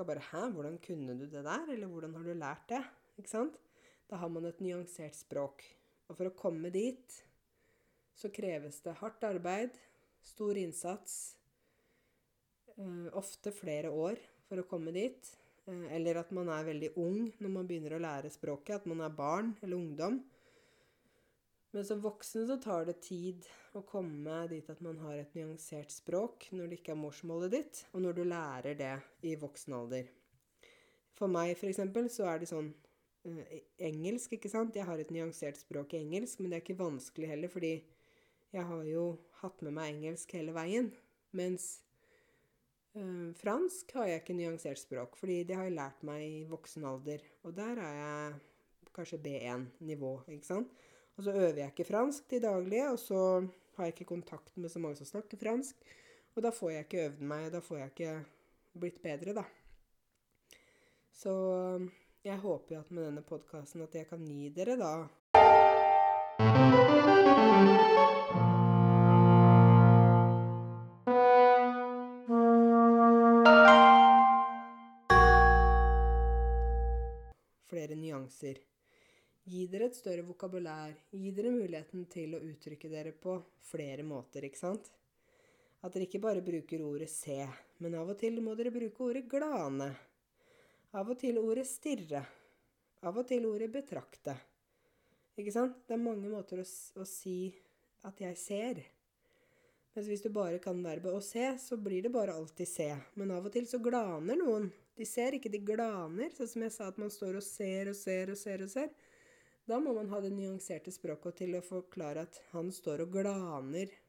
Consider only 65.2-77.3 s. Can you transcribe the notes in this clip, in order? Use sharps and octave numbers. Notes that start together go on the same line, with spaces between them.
G4 A4 D#5 F5 G5 A5
A2
C3
B4
D4
G4
C#4
A3
G3
A4
A4
C#5
A#2 F3
B3
A#3
D#5 A#5 F6
G5 C6
A#1 F#4 A#4 G5 G#6